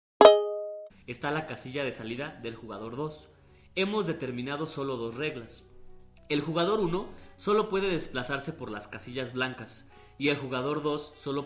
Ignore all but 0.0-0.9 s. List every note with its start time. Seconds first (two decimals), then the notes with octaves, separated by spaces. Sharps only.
0.21 G#4 D#5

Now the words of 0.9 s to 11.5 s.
está la casilla de salida del jugador 2. Hemos determinado solo dos reglas. El jugador 1 solo puede desplazarse por las casillas blancas y el jugador 2 solo